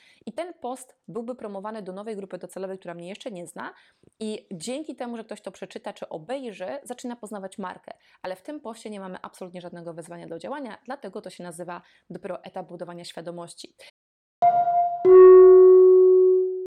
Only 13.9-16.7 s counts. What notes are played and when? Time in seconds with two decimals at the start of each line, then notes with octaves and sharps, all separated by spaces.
14.42 F5
15.05 F#4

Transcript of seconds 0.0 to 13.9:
I ten post byłby promowany do nowej grupy docelowej, która mnie jeszcze nie zna, i dzięki temu, że ktoś to przeczyta czy obejrzy, zaczyna poznawać markę. Ale w tym poście nie mamy absolutnie żadnego wezwania do działania, dlatego to się nazywa dopiero etap budowania świadomości.